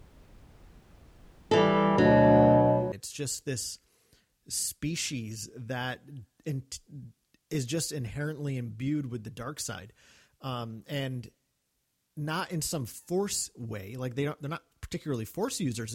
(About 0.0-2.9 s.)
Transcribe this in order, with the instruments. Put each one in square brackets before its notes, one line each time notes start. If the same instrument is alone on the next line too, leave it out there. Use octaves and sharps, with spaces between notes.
[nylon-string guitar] E3 A4 [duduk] G3
[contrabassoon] D2 [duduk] B2 [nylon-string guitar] F#3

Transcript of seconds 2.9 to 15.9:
It's just this species that in, is just inherently imbued with the dark side. Um, and not in some force way. Like they don't, they're not particularly force users.